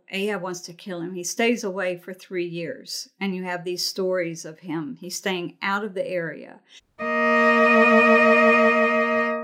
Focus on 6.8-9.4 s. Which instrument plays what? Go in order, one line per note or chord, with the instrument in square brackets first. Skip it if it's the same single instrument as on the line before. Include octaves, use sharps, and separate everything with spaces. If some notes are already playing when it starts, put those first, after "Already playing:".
[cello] A#3 D#5